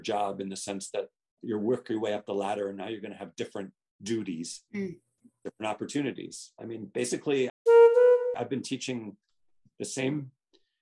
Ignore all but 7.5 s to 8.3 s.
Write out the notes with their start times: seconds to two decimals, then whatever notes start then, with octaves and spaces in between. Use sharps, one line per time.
7.66 A#4
7.94 B4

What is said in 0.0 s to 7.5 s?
job in the sense that you're working your way up the ladder and now you're going to have different duties, mm. different opportunities. I mean, basically,